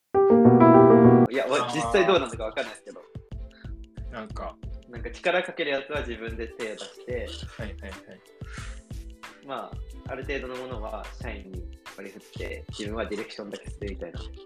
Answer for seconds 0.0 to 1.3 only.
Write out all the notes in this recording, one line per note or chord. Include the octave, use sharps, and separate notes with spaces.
G4
A#3
B2
E4
G4
A#3
B2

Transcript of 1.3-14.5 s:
いや、実際どうなのかわかんないですけど。なんか、なんか力かけるやつは自分で手を出して、はいはいはい。まあ、ある程度のものは社員に割り振って、自分はディレクションだけするみたいな。